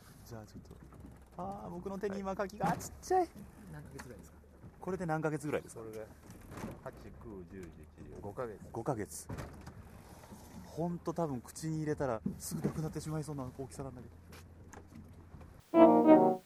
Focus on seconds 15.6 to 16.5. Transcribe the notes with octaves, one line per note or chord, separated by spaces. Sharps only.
A#2 F3 A#3 D#4 E4
C3 D#3 F#3 A#3 D#4